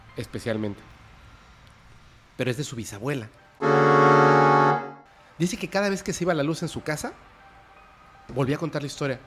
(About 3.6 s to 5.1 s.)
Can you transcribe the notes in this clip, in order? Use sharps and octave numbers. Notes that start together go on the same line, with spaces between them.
D3 A#3 C#4 F#4 G#4 A4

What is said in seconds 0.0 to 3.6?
Especialmente. Pero es de su bisabuela.